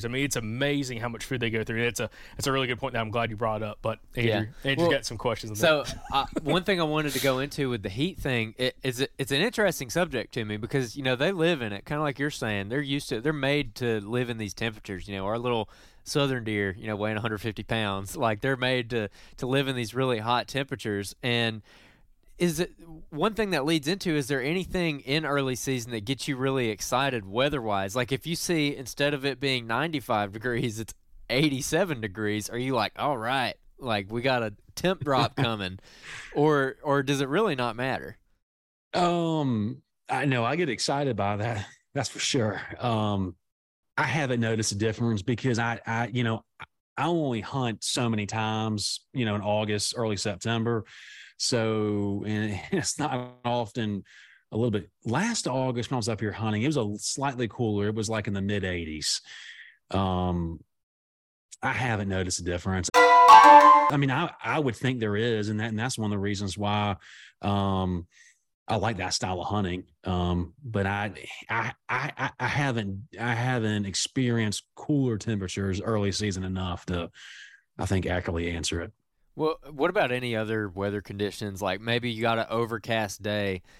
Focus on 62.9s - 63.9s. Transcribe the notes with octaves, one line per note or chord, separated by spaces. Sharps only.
B4 F5 B5
G4 A4 B5 C#6
D4
C6